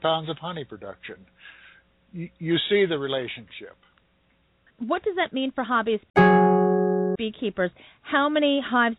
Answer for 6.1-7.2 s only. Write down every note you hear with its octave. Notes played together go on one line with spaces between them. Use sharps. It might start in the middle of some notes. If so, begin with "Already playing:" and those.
F#3 G#4 F#5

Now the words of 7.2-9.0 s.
beekeepers? How many hives